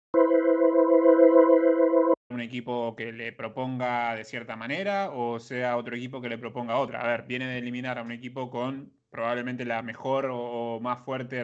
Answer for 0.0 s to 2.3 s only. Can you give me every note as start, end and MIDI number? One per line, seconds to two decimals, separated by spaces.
0.14 2.13 64
0.14 2.13 71
0.14 2.13 72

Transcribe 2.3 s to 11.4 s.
un equipo que le proponga de cierta manera, o sea otro equipo que le proponga otra. A ver, viene de eliminar a un equipo con probablemente la mejor o más fuerte